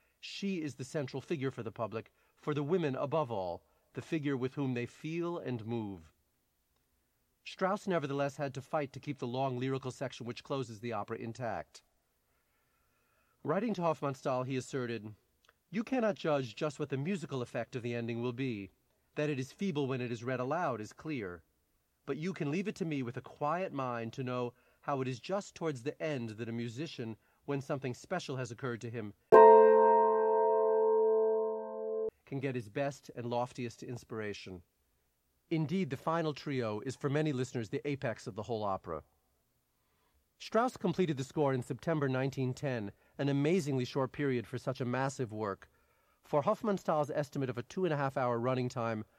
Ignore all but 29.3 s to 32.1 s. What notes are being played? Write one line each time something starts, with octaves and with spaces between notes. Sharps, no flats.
A3 C5 A#5